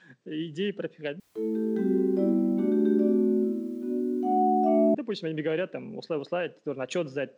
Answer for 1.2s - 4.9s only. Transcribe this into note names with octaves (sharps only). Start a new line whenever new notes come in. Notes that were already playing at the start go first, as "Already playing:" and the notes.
A3 E4 A4
G4
G3 C4 F#4 G4
G3 B3 E4 D5
A3 D4 F#4 G4
G4
G4
A3 C4 F#4 D5
B3 E4
B3 D4 F#4
A3 D4 F#4 F#5
A3 D4 F#4 E5